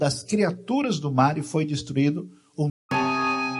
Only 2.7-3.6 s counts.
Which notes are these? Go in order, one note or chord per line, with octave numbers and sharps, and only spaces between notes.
C3 C#5 G#5 A5 D#6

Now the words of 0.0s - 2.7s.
das criaturas do mar e foi destruído um